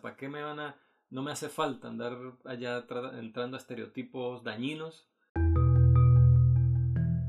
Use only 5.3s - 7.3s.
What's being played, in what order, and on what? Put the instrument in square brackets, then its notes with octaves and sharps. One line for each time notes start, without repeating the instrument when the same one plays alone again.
[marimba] E2
B2
E2
B2
E2
B2
E2
E2
E3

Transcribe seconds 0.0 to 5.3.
¿Para qué me van a.? No me hace falta andar allá entrando a estereotipos dañinos